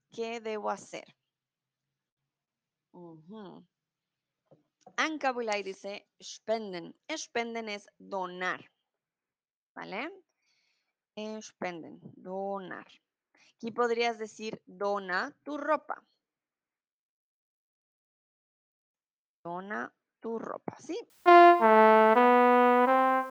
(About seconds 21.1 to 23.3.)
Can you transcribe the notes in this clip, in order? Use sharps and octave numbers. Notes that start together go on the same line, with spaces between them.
F4
A3
B3
C4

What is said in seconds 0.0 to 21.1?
¿Qué debo hacer? Uh Anka Bulay dice spenden. Spenden es donar. ¿Vale? Spenden, donar. Aquí podrías decir dona tu ropa. Dona tu ropa, ¿sí?